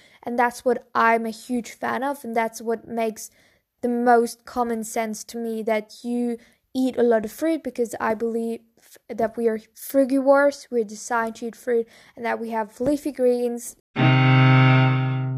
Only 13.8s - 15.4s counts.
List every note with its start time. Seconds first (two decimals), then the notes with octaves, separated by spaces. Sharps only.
13.95 C3 D#3